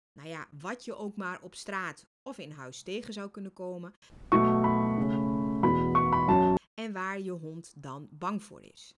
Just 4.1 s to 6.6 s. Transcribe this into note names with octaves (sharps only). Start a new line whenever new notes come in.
B2 F#3 A3 C#6
B5
C#3 A3 C#4
E2 B2 B3 B5
C#6
B5
F#2 F#3 C#4 A5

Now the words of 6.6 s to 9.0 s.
en waar je hond dan bang voor is.